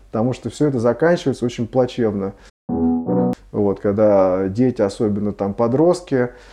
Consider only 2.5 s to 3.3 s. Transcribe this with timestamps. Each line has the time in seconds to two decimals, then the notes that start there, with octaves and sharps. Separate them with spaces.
2.69 E2
3.06 B2 F#3 B3 D4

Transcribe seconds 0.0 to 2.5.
потому что все это заканчивается очень плачевно.